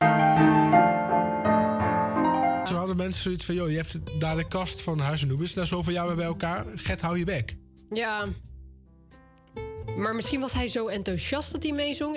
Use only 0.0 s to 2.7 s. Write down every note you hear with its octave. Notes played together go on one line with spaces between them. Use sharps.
D#3 A3 D#4 F5
G5
D#3 A3 D#4 A5
A5
F3 A3 D4 F4 F5
F3 A3 D4 F4
A2 F3 A3 D4 D#5
A5
A2 F3 A3 D4
F3 C4 D#4 C6
A#5
G5
F5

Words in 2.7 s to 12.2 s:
Toen hadden mensen zoiets van, joh, je hebt daar de kast van Huis en Noebes, daar zoveel jaar bij elkaar. Gert, hou je bek. Ja. Maar misschien was hij zo enthousiast dat hij meezong.